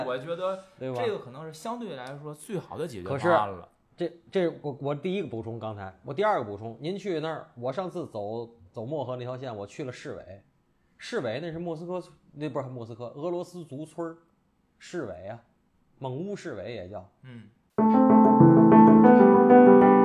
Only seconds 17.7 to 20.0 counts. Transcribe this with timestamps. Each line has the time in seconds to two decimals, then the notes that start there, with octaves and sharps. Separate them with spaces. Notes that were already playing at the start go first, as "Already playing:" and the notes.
17.78 A3
17.94 C4
18.10 A3
18.25 A3
18.40 E3
18.57 A3
18.72 A3
18.88 A3
19.04 B3
19.19 G3
19.34 B3
19.50 B3
19.67 G3
19.81 G3